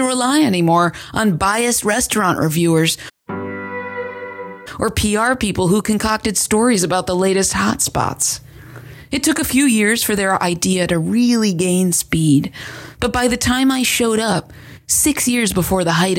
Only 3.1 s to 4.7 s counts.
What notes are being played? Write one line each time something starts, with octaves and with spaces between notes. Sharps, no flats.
G2 F#3 B3 B4